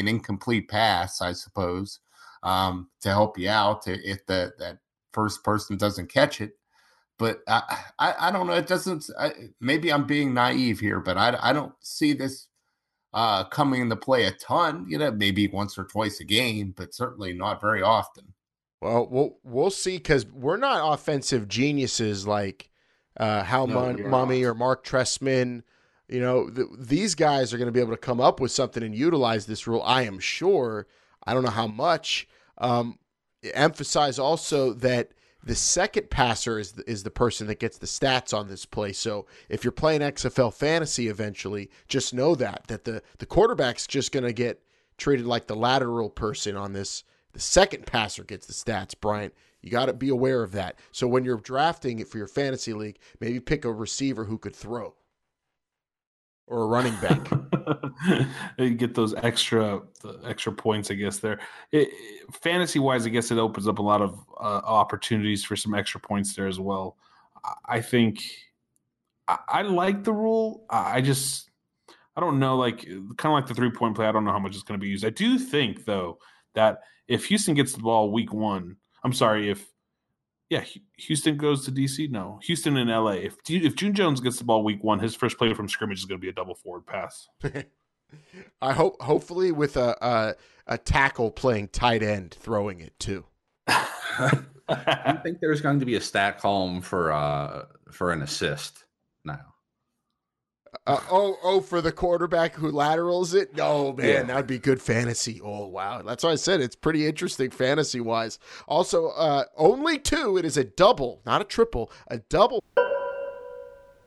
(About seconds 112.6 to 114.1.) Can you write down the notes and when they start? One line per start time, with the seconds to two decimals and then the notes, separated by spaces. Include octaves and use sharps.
112.77 B4 C#5 B5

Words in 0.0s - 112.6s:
an incomplete pass, I suppose, um, to help you out if the that first person doesn't catch it. But I, I, I don't know. It doesn't. I, maybe I'm being naive here, but I, I don't see this uh, coming into play a ton. You know, maybe once or twice a game, but certainly not very often. Well, we'll we'll see because we're not offensive geniuses like uh, Hal No, Mon- you're not. or Marc Trestman. You know, th- these guys are going to be able to come up with something and utilize this rule. I am sure. I don't know how much. Um, emphasize also that the second passer is the, is the person that gets the stats on this play. So if you're playing XFL fantasy eventually, just know that that the the quarterback's just going to get treated like the lateral person on this. The second passer gets the stats, Bryant. You got to be aware of that. So when you're drafting it for your fantasy league, maybe pick a receiver who could throw or a running back. you get those extra extra points, I guess. There, it, fantasy wise, I guess it opens up a lot of uh, opportunities for some extra points there as well. I- I think I, I like the rule. I I just I don't know, like kind of like the three point play. I don't know how much it's going to be used. I do think though that if Houston gets the ball week one, I'm sorry if yeah Houston goes to DC. No, Houston and LA. If if June Jones gets the ball week one, his first play from scrimmage is going to be a double forward pass. I hope, hopefully, with a, a a tackle playing tight end, throwing it too. I think there's going to be a stat column for uh for an assist now. Uh, oh, oh, for the quarterback who laterals it. No, man, Yeah. that would be good fantasy. Oh, wow, that's why I said it's pretty interesting fantasy wise. Also, uh, only two. It is a double, not a triple. A double